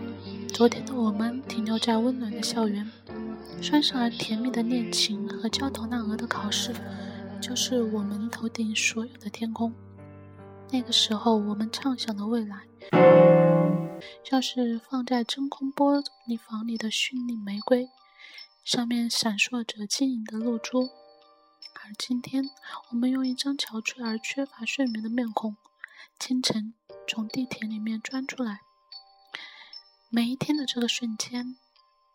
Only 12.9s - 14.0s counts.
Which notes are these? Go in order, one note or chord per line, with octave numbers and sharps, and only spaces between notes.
E3 F#3 D4 F#4 C5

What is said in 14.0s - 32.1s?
像是放在真空玻璃房里的绚丽玫瑰，上面闪烁着晶莹的露珠。而今天，我们用一张憔悴而缺乏睡眠的面孔，清晨。从地铁里面钻出来，每一天的这个瞬间，